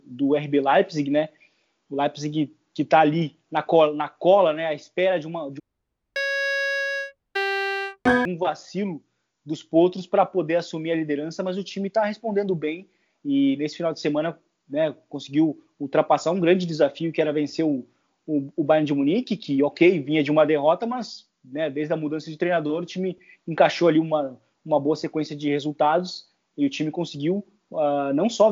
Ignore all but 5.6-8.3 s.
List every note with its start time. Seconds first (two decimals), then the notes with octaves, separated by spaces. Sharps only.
6.16 C#5
7.35 G4
8.05 B3 G6 G#6